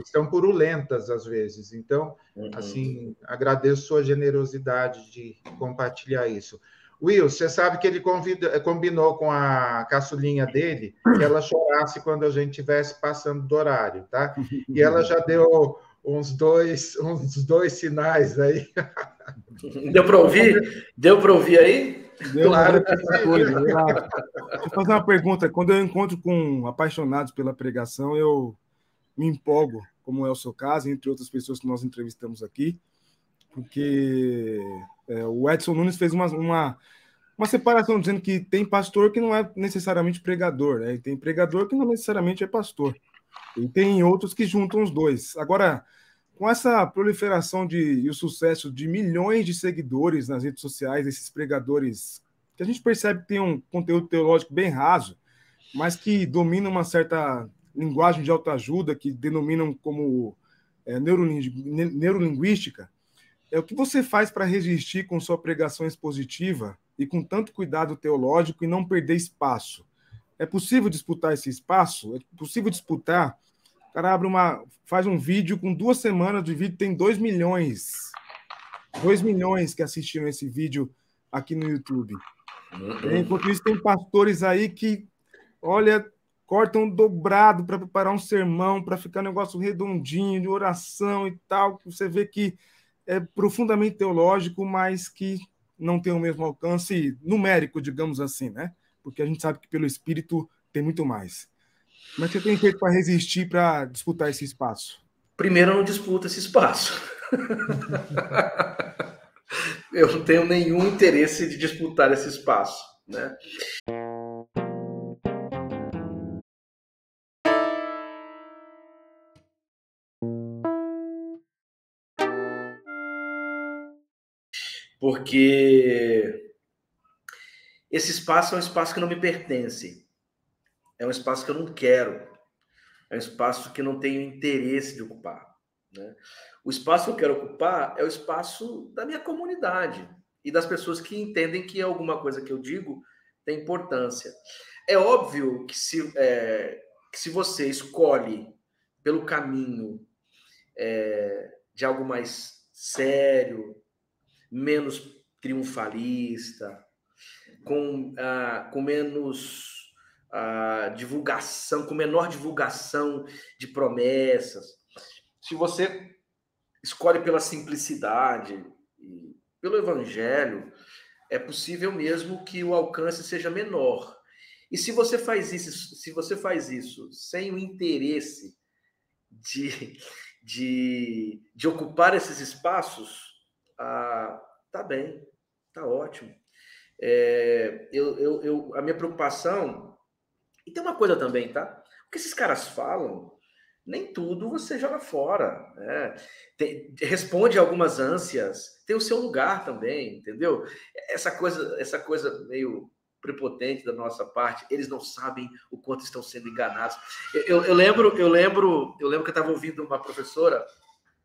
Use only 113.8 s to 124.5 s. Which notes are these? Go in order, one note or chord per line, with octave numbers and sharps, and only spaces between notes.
A#2
B2 F3 G3 A#3
C3 G3 G#3 A#3
F2 C3 C4
D2 G#2 C4
F2 G#2 E3
D#4 E4 A4 D5
A#2
E4
B2 D#4 G4 A4
D4 F5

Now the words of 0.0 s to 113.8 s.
estão purulentas às vezes. Então, uhum. assim, agradeço sua generosidade de compartilhar isso. Will, você sabe que ele convida, combinou com a caçulinha dele que ela chorasse quando a gente estivesse passando do horário, tá? E ela já deu uns dois, uns dois sinais aí. Deu para ouvir? Deu para ouvir aí? Deu claro que coisa. Deixa eu fazer uma pergunta. Quando eu encontro com apaixonados pela pregação, eu me empolgo, como é o seu caso, entre outras pessoas que nós entrevistamos aqui, porque é, o Edson Nunes fez uma, uma, uma separação dizendo que tem pastor que não é necessariamente pregador, né? e tem pregador que não necessariamente é pastor. E tem outros que juntam os dois. Agora, com essa proliferação de, e o sucesso de milhões de seguidores nas redes sociais, esses pregadores que a gente percebe que tem um conteúdo teológico bem raso, mas que dominam uma certa linguagem de autoajuda, que denominam como é, neurolinguística, é o que você faz para resistir com sua pregação expositiva e com tanto cuidado teológico e não perder espaço? É possível disputar esse espaço? É possível disputar? O cara abre uma, faz um vídeo com duas semanas de vídeo, tem 2 milhões. 2 milhões que assistiram esse vídeo aqui no YouTube. Uhum. Enquanto isso, tem pastores aí que, olha, cortam dobrado para preparar um sermão, para ficar um negócio redondinho, de oração e tal, que você vê que é profundamente teológico, mas que não tem o mesmo alcance numérico, digamos assim, né? porque a gente sabe que pelo espírito tem muito mais. Mas você tem feito para resistir, para disputar esse espaço? Primeiro, não disputo esse espaço. eu não tenho nenhum interesse de disputar esse espaço, né?